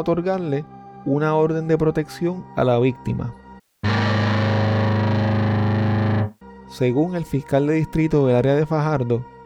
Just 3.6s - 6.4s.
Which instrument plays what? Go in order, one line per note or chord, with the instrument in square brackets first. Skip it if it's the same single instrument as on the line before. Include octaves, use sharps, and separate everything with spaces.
[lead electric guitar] G#2 A#3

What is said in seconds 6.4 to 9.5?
Según el fiscal de distrito del área de Fajardo,